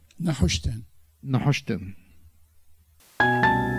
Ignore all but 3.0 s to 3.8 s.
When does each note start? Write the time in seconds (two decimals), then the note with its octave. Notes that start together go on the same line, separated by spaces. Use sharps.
3.20 B2 G#5 G#6
3.42 C2 A5 A6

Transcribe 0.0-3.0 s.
نحشتن نحشتن